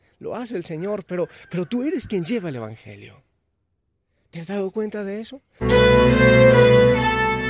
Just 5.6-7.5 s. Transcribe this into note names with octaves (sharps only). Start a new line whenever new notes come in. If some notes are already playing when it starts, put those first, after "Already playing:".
Already playing: C2 B2 A3
B4
C5
B4
A4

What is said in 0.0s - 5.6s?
Lo hace el Señor, pero, pero tú eres quien lleva el Evangelio. ¿Te has dado cuenta de eso?